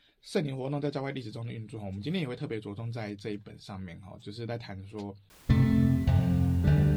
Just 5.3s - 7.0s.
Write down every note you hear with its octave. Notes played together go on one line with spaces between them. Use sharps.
F2 C3 A3
F2 C3
D2 D3 G3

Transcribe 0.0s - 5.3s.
圣灵活动在教会历史中的运作，我们今天也会特别着重在这一本上面哈，就是在谈说，